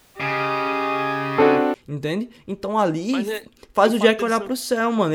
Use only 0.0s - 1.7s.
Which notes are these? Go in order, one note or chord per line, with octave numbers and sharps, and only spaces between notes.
C#3 G4 D#5
C4 D4 F#4 A4